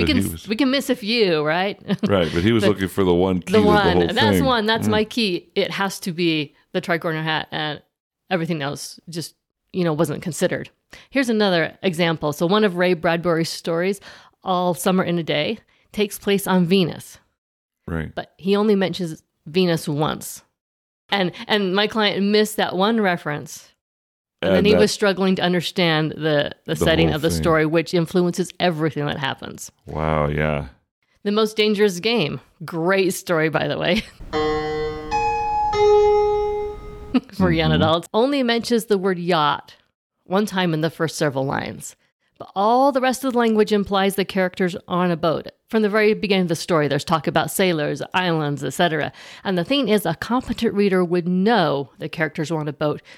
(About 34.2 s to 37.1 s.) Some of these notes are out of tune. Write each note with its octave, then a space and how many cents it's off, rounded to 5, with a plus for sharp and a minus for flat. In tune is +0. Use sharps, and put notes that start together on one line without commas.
D#3 -25
G#5 +20
G#4 +5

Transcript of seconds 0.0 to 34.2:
But can was- we can miss a few, right? right, but he was But looking for the one key the the one whole that's thing. Mm. one that's my key. It has to be the tricorner hat, and everything else just you know wasn't considered. Here's another example. So one of Ray Bradbury's stories, "All Summer in a Day," takes place on Venus, Right. but he only mentions Venus once, and and my client missed that one reference. And, then he was struggling to understand the, the, setting of the thing. story, which influences everything that happens. wow, yeah. The Most Dangerous Game. Great story, by the way,